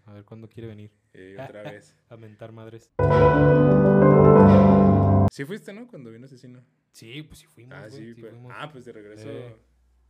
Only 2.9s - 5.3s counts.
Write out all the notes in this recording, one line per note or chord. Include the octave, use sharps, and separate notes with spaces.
D2 B4
B4
D2
B4
D3
B3
G3
G3
D3 C5
A4
D2
A4
G2 B4
G2 C5
C4
G2